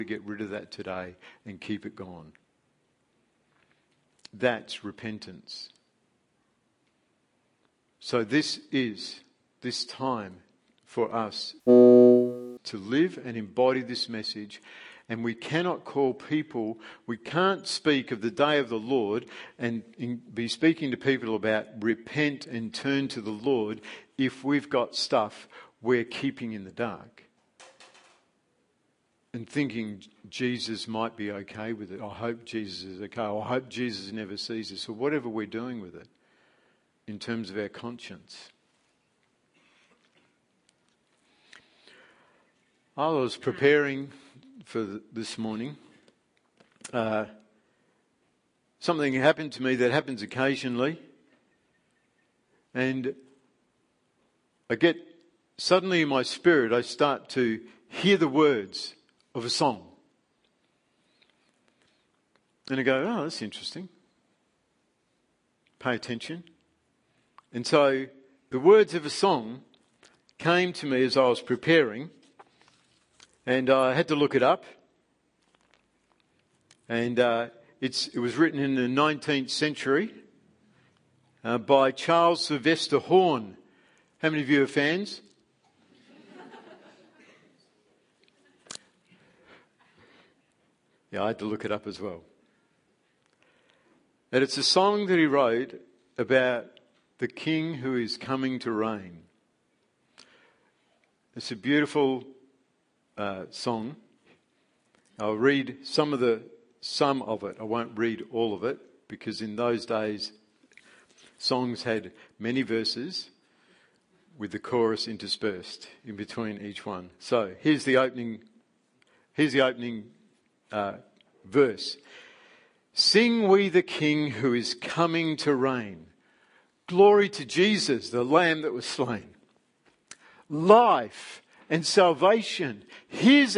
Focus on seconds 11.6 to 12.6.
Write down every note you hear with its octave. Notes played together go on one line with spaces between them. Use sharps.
B2